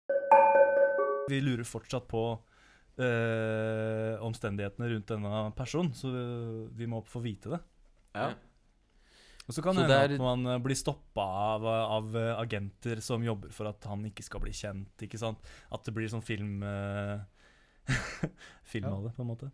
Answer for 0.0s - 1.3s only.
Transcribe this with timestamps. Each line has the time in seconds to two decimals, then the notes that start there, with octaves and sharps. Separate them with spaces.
0.09 C#5
0.31 C#5 A5
0.55 C#5
0.77 C#5
0.98 G#4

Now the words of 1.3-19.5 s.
Vi lurer fortsatt på øh, omstendighetene rundt denne personen, så vi må få vite det. Ja. Og så kan det hende at man eh, blir stoppa av, av eh, agenter som jobber for at han ikke skal bli kjent. ikke sant? At det blir sånn film Film Ja. av det, på en måte.